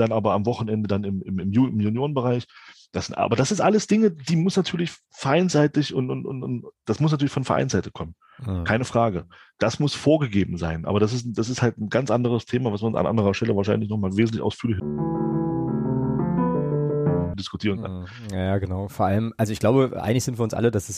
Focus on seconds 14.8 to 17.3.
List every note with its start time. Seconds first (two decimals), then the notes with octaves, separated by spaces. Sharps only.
14.81 D2
14.98 E3
15.15 D2
15.32 E3
15.49 C3
15.68 D2
15.85 C3
16.02 D2
16.19 F3
16.37 B3
16.54 D3
16.71 D3
16.89 D3
17.06 F2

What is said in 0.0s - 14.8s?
dann aber am Wochenende dann im, im, im, im Juniorenbereich. Das, aber das ist alles Dinge, die muss natürlich vereinseitig und, und, und, und das muss natürlich von Vereinsseite kommen. Mhm. Keine Frage. Das muss vorgegeben sein. Aber das ist, das ist halt ein ganz anderes Thema, was man an anderer Stelle wahrscheinlich nochmal wesentlich ausführlicher